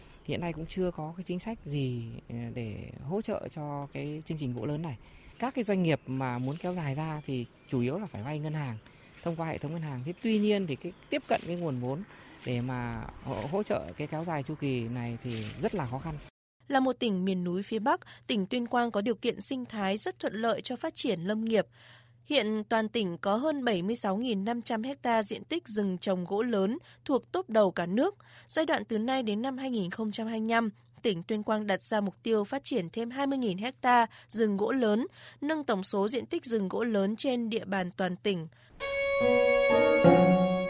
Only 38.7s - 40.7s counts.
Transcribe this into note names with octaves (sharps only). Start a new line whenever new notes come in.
C#5
B3
D#4 A#4 A5
F3 F#3 C#4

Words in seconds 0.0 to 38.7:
hiện nay cũng chưa có cái chính sách gì ờ, để hỗ trợ cho cái chương trình gỗ lớn này. Các cái doanh nghiệp mà muốn kéo dài ra thì chủ yếu là phải vay ngân hàng thông qua hệ thống ngân hàng. Thế tuy nhiên thì cái tiếp cận cái nguồn vốn để mà hỗ trợ cái kéo dài chu kỳ này thì rất là khó khăn. Là một tỉnh miền núi phía Bắc, tỉnh Tuyên Quang có điều kiện sinh thái rất thuận lợi cho phát triển lâm nghiệp. Hiện toàn tỉnh có hơn 76.500 ha diện tích rừng trồng gỗ lớn thuộc top đầu cả nước. Giai đoạn từ nay đến năm 2025, tỉnh Tuyên Quang đặt ra mục tiêu phát triển thêm 20.000 ha rừng gỗ lớn, nâng tổng số diện tích rừng gỗ lớn trên địa bàn toàn tỉnh